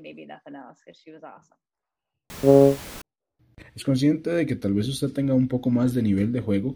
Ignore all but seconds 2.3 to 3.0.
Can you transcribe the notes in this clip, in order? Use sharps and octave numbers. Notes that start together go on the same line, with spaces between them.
C#3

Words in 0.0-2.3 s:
maybe nothing else because she was awesome.